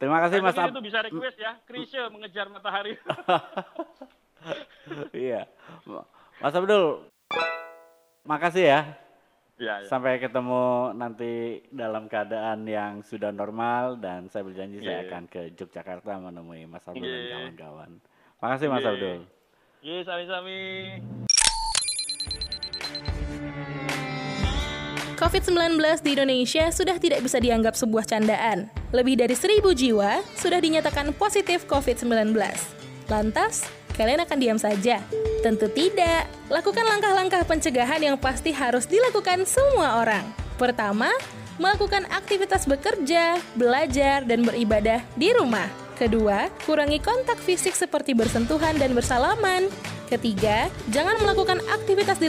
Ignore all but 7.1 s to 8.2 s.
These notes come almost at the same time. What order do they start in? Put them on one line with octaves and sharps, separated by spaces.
D6 G#5 B4 E6 E5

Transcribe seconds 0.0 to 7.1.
Terima kasih Mas Abdul. Itu bisa request ya, Krisya mengejar matahari. iya. Mas Abdul,